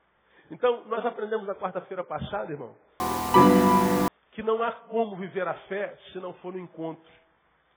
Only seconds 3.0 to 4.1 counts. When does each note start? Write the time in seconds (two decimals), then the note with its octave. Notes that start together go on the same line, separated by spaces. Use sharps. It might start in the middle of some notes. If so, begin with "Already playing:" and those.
Already playing: E1 E2 B2 F#5 B5 C6 D6
3.34 G1 G2 F#3 B3 B5 D6